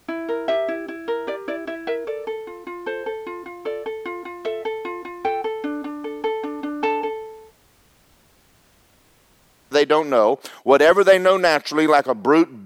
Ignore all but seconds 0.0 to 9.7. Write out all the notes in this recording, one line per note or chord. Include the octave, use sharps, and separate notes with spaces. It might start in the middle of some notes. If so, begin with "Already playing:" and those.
E4
A#4
G4 E5
E4
E4
A#4
G4 D5
E4 D5
E4 E5
A#4 E5
A4 D5
A4
F4
F4
A4 C5
A4
F4
F4
A4 D5
A4
F4
F4
A4 E5
A4
F4
F4
A4 G5
A4
D4
D4
A4
A4
D4
D4
A4 A5
A4